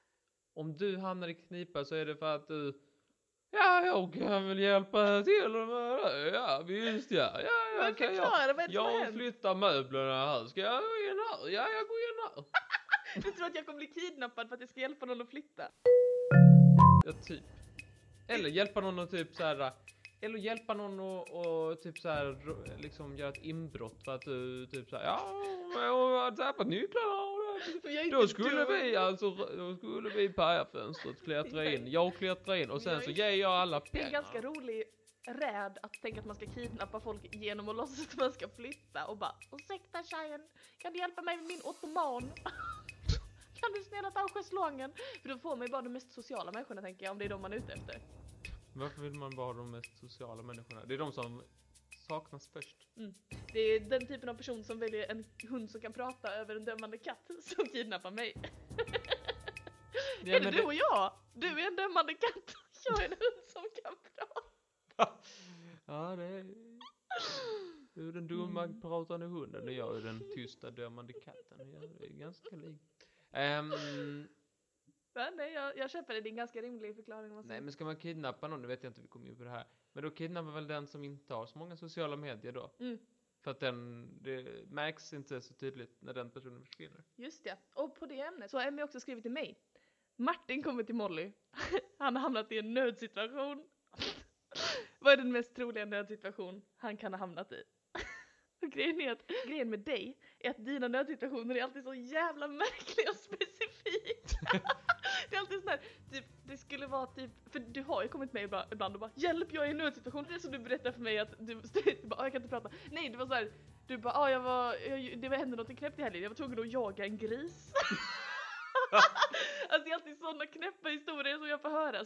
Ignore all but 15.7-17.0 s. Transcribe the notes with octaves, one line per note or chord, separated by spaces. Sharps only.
B4
C#3 F3
F#2 B5 C6